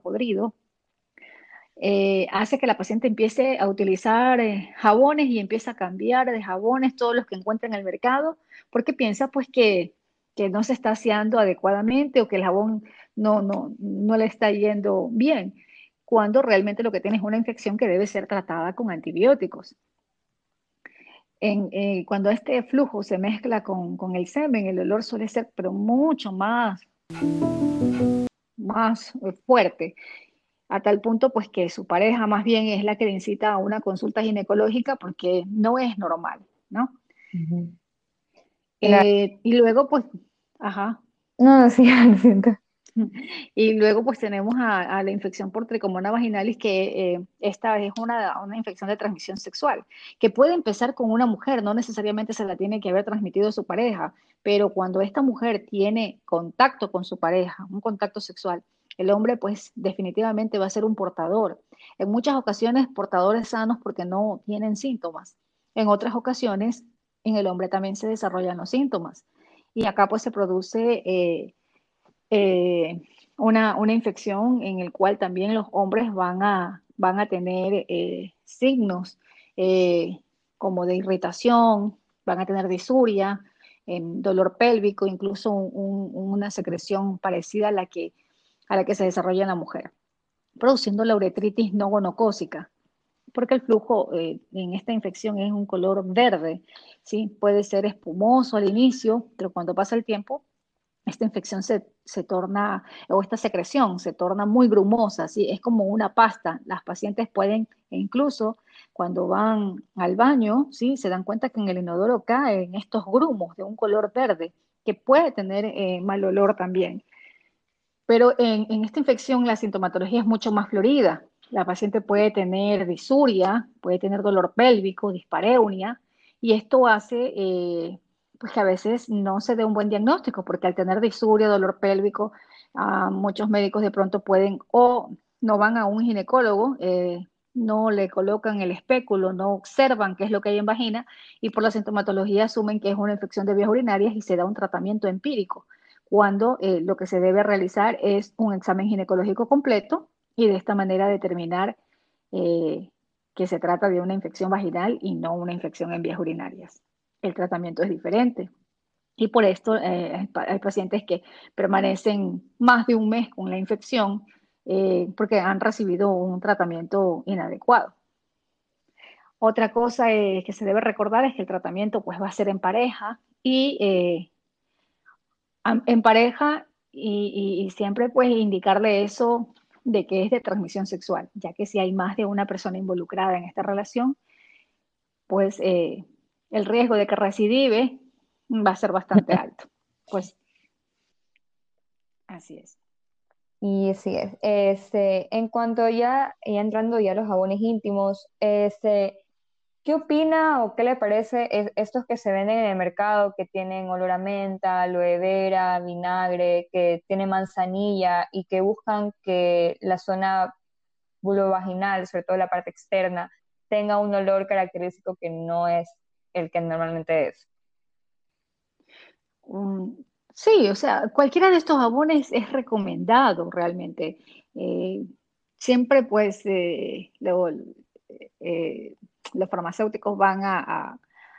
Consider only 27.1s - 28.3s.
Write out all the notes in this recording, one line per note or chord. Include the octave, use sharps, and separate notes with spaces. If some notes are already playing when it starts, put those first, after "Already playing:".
Already playing: E3
E3 D4
E1 E4
E1 D4
B1 B3
B1 B3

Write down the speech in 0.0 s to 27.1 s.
podrido, eh, hace que la paciente empiece a utilizar eh, jabones y empieza a cambiar de jabones todos los que encuentra en el mercado, porque piensa pues que, que no se está aseando adecuadamente o que el jabón no, no, no le está yendo bien, cuando realmente lo que tiene es una infección que debe ser tratada con antibióticos. Eh, cuando este flujo se mezcla con, con, el semen, el olor suele ser pero mucho más,